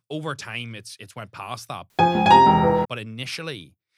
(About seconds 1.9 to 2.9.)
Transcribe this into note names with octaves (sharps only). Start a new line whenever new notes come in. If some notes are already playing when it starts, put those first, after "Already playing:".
F3 G#5
C#2
G#5
C3 A#5
E1
E3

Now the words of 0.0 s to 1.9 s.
over time, it's it's went past that.